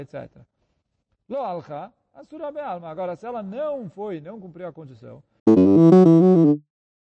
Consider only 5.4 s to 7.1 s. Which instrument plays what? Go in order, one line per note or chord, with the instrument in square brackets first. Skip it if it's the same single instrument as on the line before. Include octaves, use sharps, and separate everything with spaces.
[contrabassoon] A2
F#2
G2
E3
F#3
E3
F#3
E3
D3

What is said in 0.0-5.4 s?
etc. Lo be'alma. Agora, se ela não foi, não cumpriu a condição,